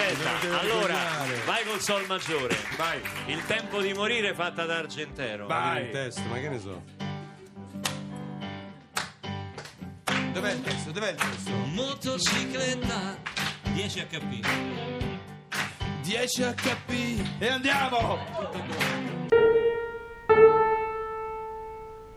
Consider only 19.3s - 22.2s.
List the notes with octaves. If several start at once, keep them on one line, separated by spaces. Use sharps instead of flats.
A#4
A4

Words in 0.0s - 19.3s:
Aspetta, devo allora terminare. vai col sol maggiore. Vai. Il tempo di morire fatta da Argentero. Vai. il testo, ma che ne so. Dov'è il testo? Dov'è il testo? Motocicletta 10 HP. 10 HP, E andiamo!